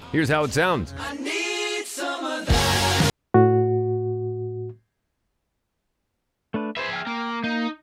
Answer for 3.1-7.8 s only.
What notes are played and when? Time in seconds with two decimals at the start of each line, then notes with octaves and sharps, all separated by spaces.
3.34 A2 F#4
6.54 A3 D4 B4
6.77 G#4 B4 C5 E5
6.93 G5 F6
7.07 A#3
7.44 A#3 D#4